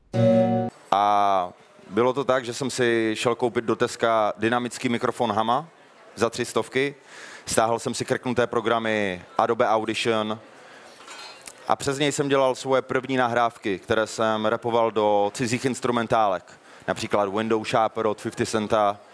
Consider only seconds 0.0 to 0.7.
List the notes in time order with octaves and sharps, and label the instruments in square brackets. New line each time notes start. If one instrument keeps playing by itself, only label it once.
[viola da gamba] A#2 [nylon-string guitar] F#3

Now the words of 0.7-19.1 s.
A bylo to tak, že jsem si šel koupit do Teska dynamický mikrofon Hama za tři stovky. Stáhl jsem si krknuté programy Adobe Audition a přes něj jsem dělal svoje první nahrávky, které jsem repoval do cizích instrumentálek. Například Window Sharper od 50 Centa